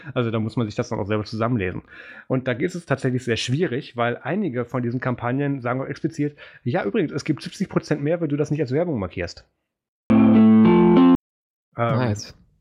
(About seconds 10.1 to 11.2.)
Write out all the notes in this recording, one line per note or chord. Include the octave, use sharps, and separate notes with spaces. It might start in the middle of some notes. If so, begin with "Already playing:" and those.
Already playing: A2 C4
A3
F3
C4